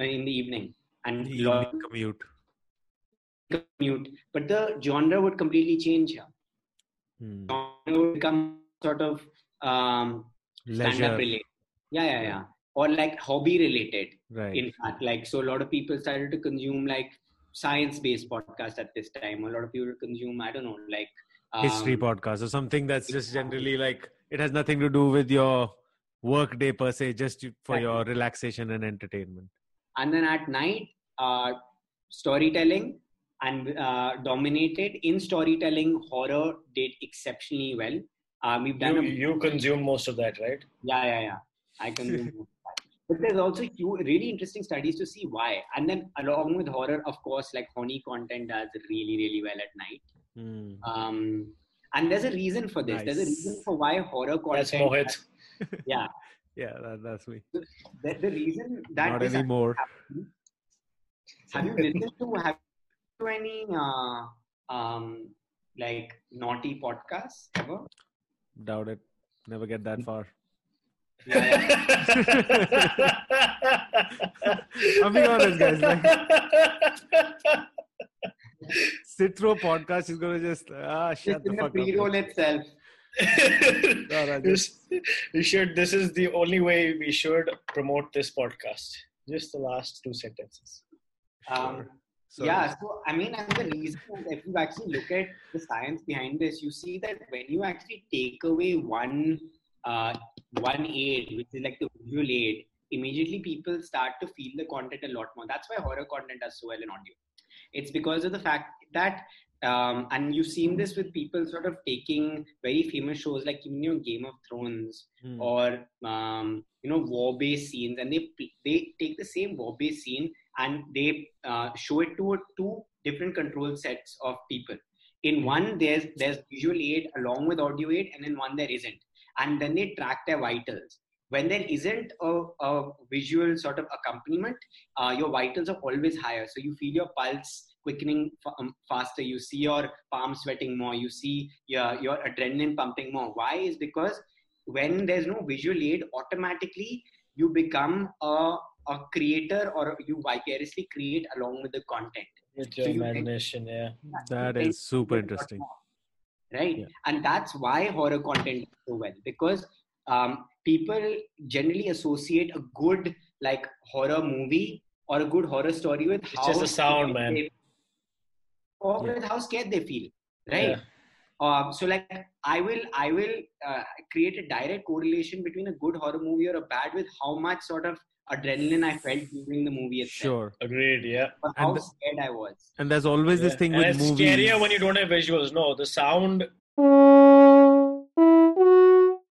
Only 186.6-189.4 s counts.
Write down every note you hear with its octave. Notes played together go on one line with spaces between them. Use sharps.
C#4
E4
F#4